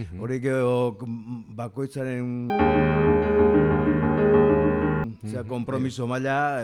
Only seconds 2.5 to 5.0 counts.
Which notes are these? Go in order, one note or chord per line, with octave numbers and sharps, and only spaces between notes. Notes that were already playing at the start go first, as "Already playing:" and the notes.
Already playing: G#3 G5
D#2
D#3
G#3
D#2
G#3
D#2
D#3
D#2
D#3
D#2
G#3
D#2
D#2
D#3
D#3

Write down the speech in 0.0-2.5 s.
hori gero mm, bakoitzaren